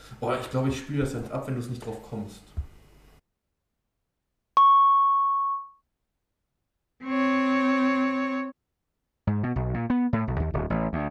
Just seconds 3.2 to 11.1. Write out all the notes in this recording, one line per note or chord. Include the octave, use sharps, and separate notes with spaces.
C#6
C4 C#5
G#2
B2
B1
A#2
B3
A2
B1
D#2
D1
A1
D2